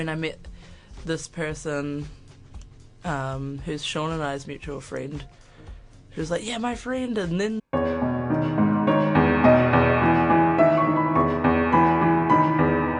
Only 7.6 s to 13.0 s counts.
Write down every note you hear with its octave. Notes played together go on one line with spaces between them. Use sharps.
E2 C#5
B2
D#3
G#2
D#3 C#5
E2
B2 D#5
E2
E3
E3
D#3 E5
C#6
D#3
B5
E2 C#6
E2
E3 B5
E3
D#3 B5
E2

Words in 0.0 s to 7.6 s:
when I met this person, um, who's Sean and I's mutual friend, she was like, "Yeah, my friend," and then